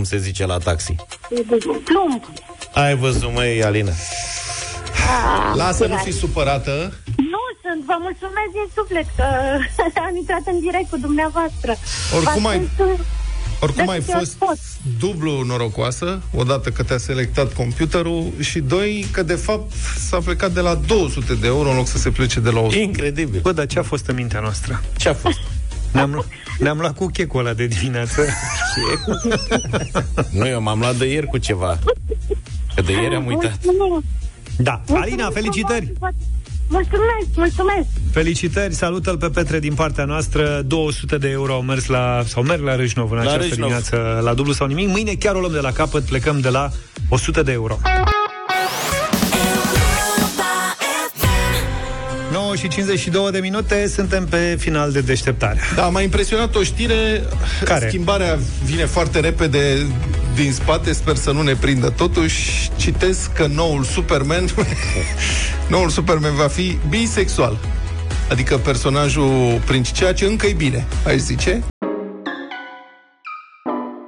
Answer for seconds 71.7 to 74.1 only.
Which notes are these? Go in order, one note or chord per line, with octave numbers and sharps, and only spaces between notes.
G3 C4 D#4 G#4 C#5
C#4 F4 C5 G#6 A6
F#5 B5 F#6
D#6 D7
B3 D4 F4 G#4 D5 B5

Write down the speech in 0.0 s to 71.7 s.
se zice la taxi. Plumb. Ai văzut, măi, Alina? Ah, Lasă, nu curat. fi supărată. Nu sunt, vă mulțumesc din suflet că am intrat în direct cu dumneavoastră. Oricum Vă ai- sunt- Oricum de ai câte ori fost pot. dublu norocoasă, odată că te-a selectat computerul și doi, că de fapt s-a plecat de la 200 de euro în loc să se plece de la 100. Incredibil. Bă, dar ce a fost în mintea noastră? Ce a fost? Ne-am, lu- ne-am luat cu checul ăla de dimineață. Nu, eu m-am luat de ieri cu ceva. Că de ieri am uitat. Mulțumesc. Da. Alina, felicitări! Mulțumesc, mulțumesc. Felicitări, salută-l pe Petre din partea noastră 200 de euro au mers la, sau merg la Râșnov în La această Râșnov. dimineață La dublu sau nimic Mâine chiar o luăm de la capăt, plecăm de la 100 de euro 9 și 52 de minute Suntem pe final de deșteptare Da, m-a impresionat o știre. Care? Schimbarea vine foarte repede din spate, sper să nu ne prindă. Totuși, citesc că noul Superman, noul Superman va fi bisexual. Adică personajul principal, ceea ce încă e bine, aș zice.